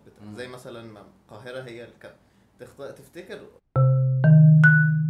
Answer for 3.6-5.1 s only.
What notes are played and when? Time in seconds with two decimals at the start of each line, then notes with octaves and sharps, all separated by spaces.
3.76 C3
4.24 D#3
4.64 F#6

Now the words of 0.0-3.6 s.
بتاع. زي مثلا القاهرة هي الك... تخت... تفتكر